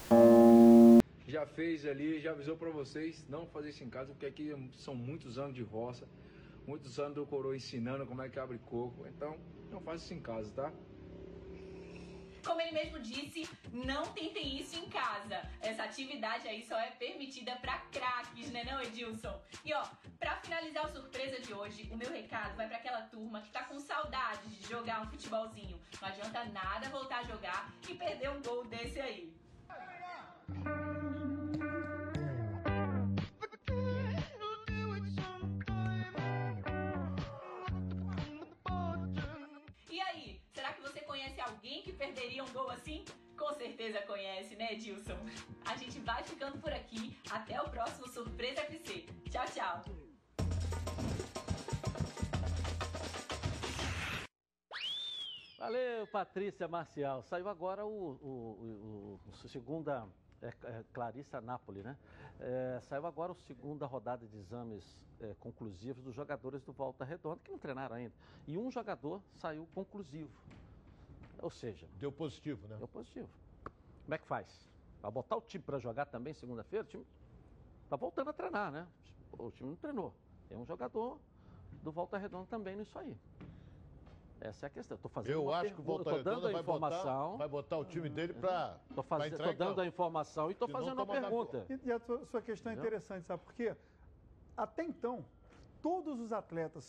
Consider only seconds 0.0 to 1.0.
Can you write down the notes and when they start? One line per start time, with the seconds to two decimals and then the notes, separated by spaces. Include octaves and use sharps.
0.11 A#2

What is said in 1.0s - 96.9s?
já fez ali, já avisou para vocês, não fazer isso em casa, porque aqui são muitos anos de roça, muitos anos do coroa ensinando como é que abre coco. Então, não faça isso em casa, tá? Como ele mesmo disse, não tentem isso em casa. Essa atividade aí só é permitida para craques, né não, Edilson? E ó, para finalizar a surpresa de hoje, o meu recado vai para aquela turma que tá com saudade de jogar um futebolzinho. Não adianta nada voltar a jogar e perder um gol desse aí. Que perderia um gol assim? Com certeza conhece, né, Edilson? A gente vai ficando por aqui. Até o próximo Surpresa FC. Tchau, tchau. Valeu, Patrícia Marcial. Saiu agora o, o, o, o segunda. É, é, Clarissa Napoli, né? É, saiu agora a segunda rodada de exames é, conclusivos dos jogadores do Volta Redonda, que não treinaram ainda. E um jogador saiu conclusivo. Ou seja. Deu positivo, né? Deu positivo. Como é que faz? Vai botar o time para jogar também segunda-feira? O time tá voltando a treinar, né? O time não treinou. Tem um jogador do Volta Redonda também nisso aí. Essa é a questão. Tô fazendo Eu acho que o Volta tô dando Redonda a vai informação. botar, vai botar o time dele para faz... tô dando a informação e Senão fazendo na pergunta. E, e a sua, sua questão é interessante, sabe por quê? Até então, todos os atletas